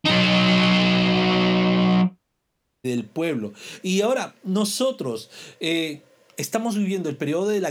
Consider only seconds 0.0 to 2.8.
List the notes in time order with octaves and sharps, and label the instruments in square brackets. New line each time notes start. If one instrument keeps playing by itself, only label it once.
[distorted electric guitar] F#3 D#4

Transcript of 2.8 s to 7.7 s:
del pueblo. Y ahora nosotros, eh, estamos viviendo el periodo de la